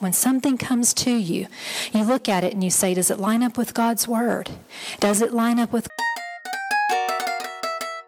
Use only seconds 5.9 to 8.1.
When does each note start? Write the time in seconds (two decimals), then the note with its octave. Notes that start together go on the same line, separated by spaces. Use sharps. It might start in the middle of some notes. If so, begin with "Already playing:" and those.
Already playing: D#5
5.99 A#5
6.16 F5
6.45 F#5
6.53 G5
6.71 G#5
6.89 F#4 A#4 D5
7.08 E5
7.20 F#5
7.27 F5
7.40 D#5
7.44 E5
7.63 E5
7.81 E5